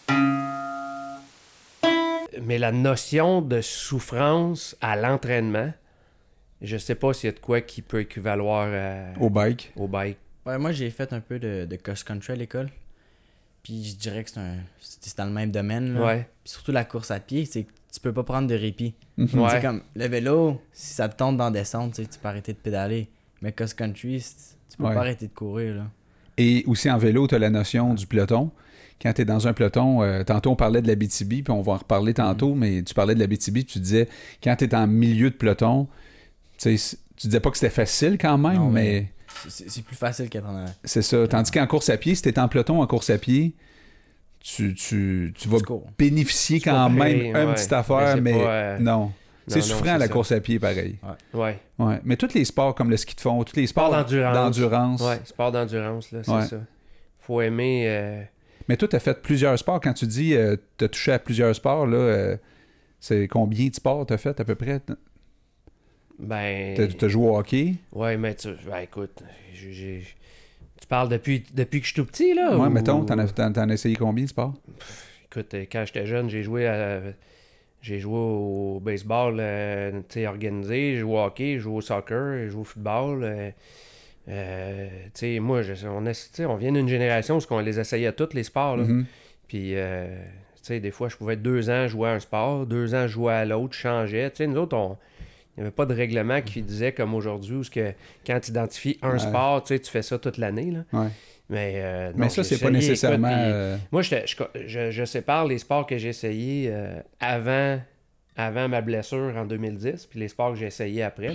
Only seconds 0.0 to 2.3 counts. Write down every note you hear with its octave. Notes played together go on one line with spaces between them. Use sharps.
C#3
E4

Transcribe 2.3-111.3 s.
mais la notion de souffrance à l'entraînement, je sais pas s'il y a de quoi qui peut équivaloir à- Au bike. au bike. Ouais, moi, j'ai fait un peu de, de cross-country à l'école. Puis je dirais que c'est un. C'est dans le même domaine. Là. Ouais. Puis surtout la course à pied, c'est que tu peux pas prendre de répit. Ouais. comme le vélo, si ça te tente d'en descendre, tu peux arrêter de pédaler. Mais cross-country, tu peux Ouais. pas arrêter de courir. Là. Et aussi en vélo, tu as la notion du peloton. Quand tu es dans un peloton, euh, tantôt on parlait de la BTB, puis on va en reparler tantôt, mais tu parlais de la BTB, tu disais, quand tu es en milieu de peloton, tu disais pas que c'était facile quand même, Non, mais, mais- C'est c'est plus facile qu'être en avant. c'est ça. Tandis qu'en course à pied, si tu es en peloton en course à pied, tu, tu, tu vas bénéficier Tu quand vas même payer, une ouais. petite affaire, Mais mais, c'est pas, euh, non. C'est non, souffrant c'est la ça. course à pied, pareil. Ouais. Ouais. Mais tous les sports comme le ski de fond, tous les sports Sport d'endurance. d'endurance. Ouais, sport d'endurance, là, c'est Ouais. ça. Faut aimer. euh, Mais toi, tu as fait plusieurs sports. Quand tu dis euh, tu as touché à plusieurs sports, là, euh, c'est combien de sports tu as fait à peu près? ben. Tu as joué au hockey? Ouais, mais tu. Ben, écoute, j'ai- tu parles depuis, depuis que je suis tout petit, là? Ouais, ou- mettons, t'en as, t'en- t'en as essayé combien de sports? Écoute, euh, quand j'étais jeune, j'ai joué à. J'ai joué au baseball euh, organisé, j'ai joué au hockey, j'ai joué au soccer, j'ai joué au football. Euh, tu sais, moi, je- on, est- on vient d'une génération où on les essayait tous les sports. là. Mhm. Puis, euh, tu sais, des fois, je pouvais être deux ans jouer à un sport, deux ans jouer à l'autre, je changeais. Tu sais, nous autres, on. Il n'y avait pas de règlement qui disait comme aujourd'hui où que quand tu identifies un Ouais. sport, tu sais, tu fais ça toute l'année. Ouais. Mais, euh, non, Mais ça, c'est pas nécessairement. écoute, puis- euh, moi, je, je, je sépare les sports que j'ai essayés euh, avant, avant ma blessure en 2010, puis les sports que j'ai essayés après.